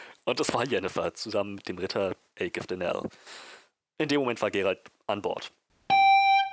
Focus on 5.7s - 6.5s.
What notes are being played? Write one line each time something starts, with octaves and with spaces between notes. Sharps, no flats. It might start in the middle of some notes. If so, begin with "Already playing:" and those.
G5